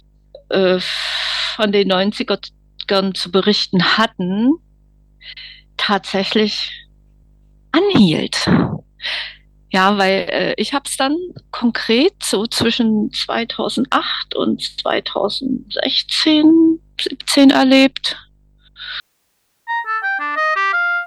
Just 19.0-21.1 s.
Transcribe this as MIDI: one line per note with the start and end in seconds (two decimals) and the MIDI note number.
19.68 19.80 82
19.86 19.98 69
20.03 20.16 79
20.20 20.36 62
20.36 20.54 75
20.56 20.73 67
20.73 21.00 77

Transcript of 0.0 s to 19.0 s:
äh, von den 90ern zu berichten hatten, tatsächlich anhielt. Ja, weil äh, ich habe es dann konkret so zwischen 2008 und 2016, 17 erlebt.